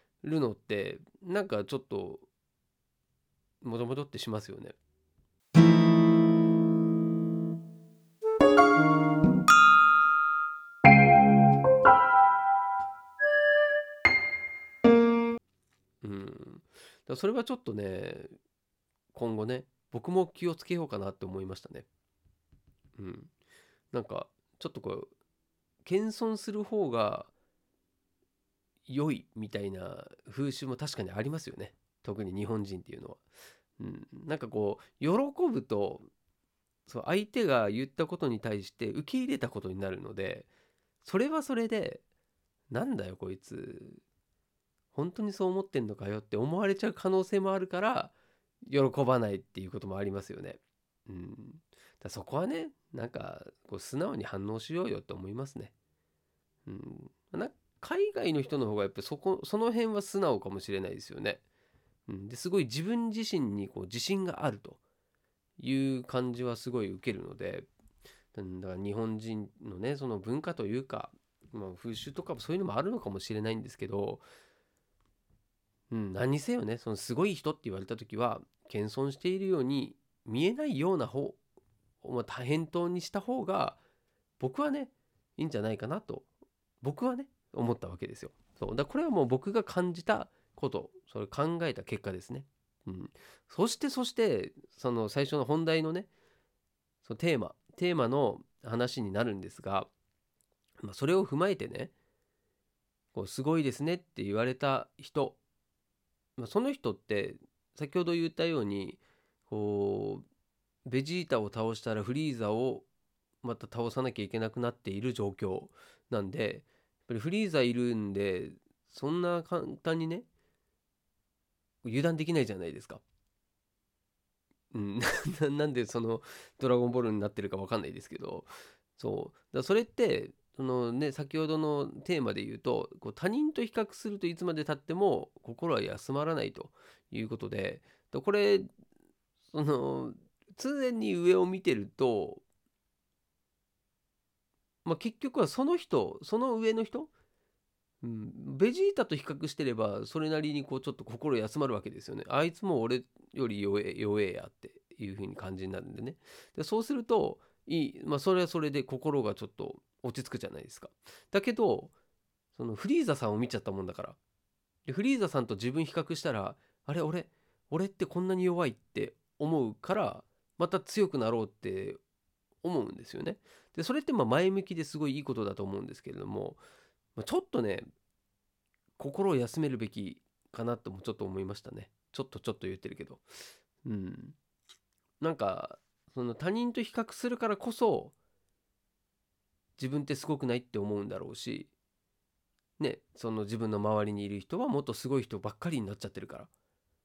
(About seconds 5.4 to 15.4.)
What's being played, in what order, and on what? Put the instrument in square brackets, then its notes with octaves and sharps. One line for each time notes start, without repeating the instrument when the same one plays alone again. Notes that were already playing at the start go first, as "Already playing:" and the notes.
[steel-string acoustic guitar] E3 F3 A3 D#4 E4
[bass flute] A4
[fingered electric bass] D4 [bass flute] G#4 [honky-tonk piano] C#5
[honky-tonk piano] F5 C#6 F6
[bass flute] D#3
[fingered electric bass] F#3 B3 C4
[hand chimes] D#6 F6
[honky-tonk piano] C#2 F5 G5 C7 D7 D#7
C5
G5 B5 E6 F6
[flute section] D5 G#6
[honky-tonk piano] C7
A#3